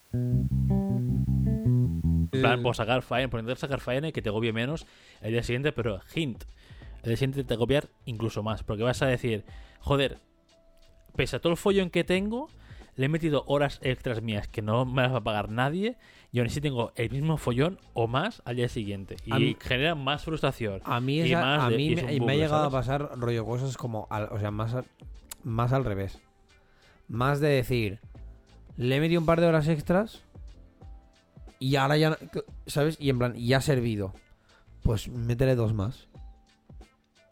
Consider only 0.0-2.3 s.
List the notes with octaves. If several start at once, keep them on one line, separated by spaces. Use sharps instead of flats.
B2
C2
C2
G3
B2
C2
C2
A3
B2
E2
E2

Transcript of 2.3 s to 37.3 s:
En plan, por sacar faena, por intentar sacar faena y que te agobie menos el día siguiente, pero hint, el día siguiente te agobiar incluso más, porque vas a decir, joder, pese a todo el follón que tengo, le he metido horas extras mías que no me las va a pagar nadie y aún así tengo el mismo follón o más al día siguiente. Y mí- genera más frustración. A mí, Y esa- más a mí y me, y me ha llegado ¿sabes? a pasar rollo cosas como, al- o sea, más, al- más al revés. Más de decir, le he metido un par de horas extras y ahora ya, ¿sabes? Y en plan, ya ha servido. Pues métele dos más.